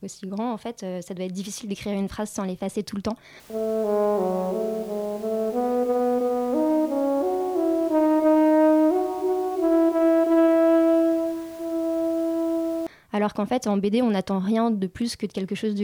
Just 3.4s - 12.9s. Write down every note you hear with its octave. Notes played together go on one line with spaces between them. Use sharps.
A3
G#3
F#3
A3
G#3
A3
B3
B3
B3
D#4
C#4
F#4
E4
D#4
D#4
F#4
F#4
E4
E4
E4
E4